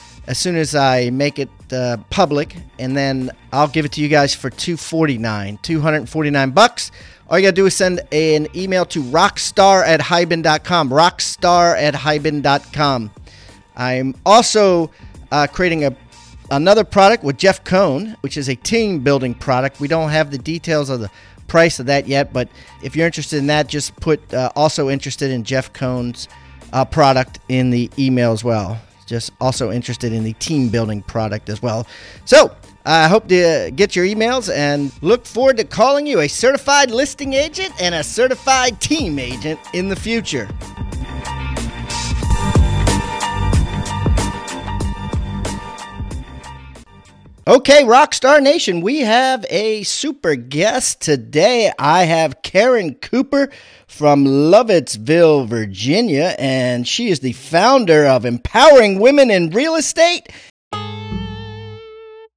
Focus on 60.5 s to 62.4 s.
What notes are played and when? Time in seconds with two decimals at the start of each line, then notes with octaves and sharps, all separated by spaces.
60.73 G#2 G#4 A4
61.11 B1 F3 G3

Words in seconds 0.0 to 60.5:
as soon as I make it uh, public, and then I'll give it to you guys for 249 249 bucks. All you got to do is send an email to rockstar at hiban.com. Rockstar at hiban.com. I'm also uh, creating a another product with Jeff Cohn, which is a team building product. We don't have the details of the price of that yet, but if you're interested in that, just put uh, also interested in Jeff Cohn's uh, product in the email as well. Just also interested in the team building product as well. So I hope to get your emails and look forward to calling you a certified listing agent and a certified team agent in the future. Okay, Rockstar Nation, we have a super guest today. I have Karen Cooper from Lovettsville, Virginia, and she is the founder of Empowering Women in Real Estate